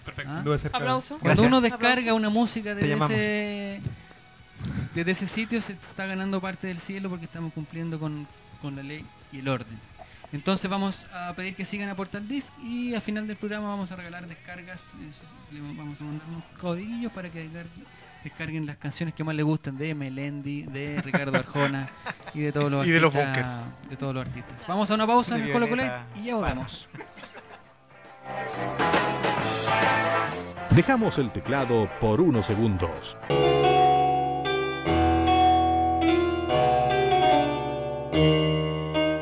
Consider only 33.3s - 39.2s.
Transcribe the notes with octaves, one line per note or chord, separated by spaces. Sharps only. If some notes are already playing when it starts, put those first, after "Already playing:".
Already playing: C#2 C#3 E3
F4
F#4
G4
E2 B2
F#4
E4
F4
C#2 B2
G4
F#4
D#4
D4
D#2 D#3
D#4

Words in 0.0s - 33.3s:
Perfecto. ¿Ah? Debe ser claro. Aplauso. Cuando Gracias. uno descarga Aplauso. una música llamamos. ese, desde ese sitio se está ganando parte del cielo porque estamos cumpliendo con, con la ley y el orden. Entonces vamos a pedir que sigan a Portal Disc y al final del programa vamos a regalar descargas, es- le vamos a mandar unos codiguillos para que descar- descarguen las canciones que más les gustan de Melendi, de Ricardo Arjona y de todos los Y de los artistas- De todos los artistas. Vamos a una pausa en el Colo y ya volvemos. Dejamos el teclado por unos segundos.